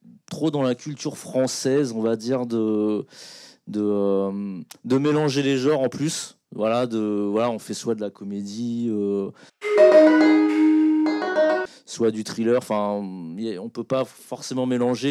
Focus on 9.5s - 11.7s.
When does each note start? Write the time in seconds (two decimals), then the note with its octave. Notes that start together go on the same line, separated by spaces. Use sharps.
9.63 G#4
9.77 F#4 D#5
9.92 D#4 D#5
10.07 B4
10.21 G#4
10.49 D#4
11.06 G#4
11.22 F#4
11.36 D#4
11.50 F#4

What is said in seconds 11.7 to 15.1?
soit du thriller. Enfin, on peut pas forcément mélanger.